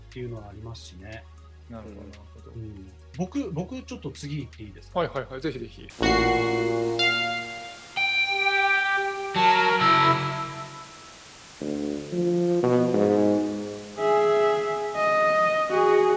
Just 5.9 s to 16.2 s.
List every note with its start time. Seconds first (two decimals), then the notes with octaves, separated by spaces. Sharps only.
6.01 A1 A#2 F#4 C7
6.99 F5
7.97 G5
8.29 G4
9.36 F#3 A#4 A5
9.81 C#3 F#3 E4 A5 E6
11.61 D2
12.12 F3
12.63 B2
12.93 G#2
13.99 G#4 E5
14.96 D#5
15.70 F#4 G#4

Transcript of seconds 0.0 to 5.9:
っていうのはありますしね。なるほどなるほど。うん、僕、僕、ちょっと次行っていいですか？はいはいはいぜひぜひ。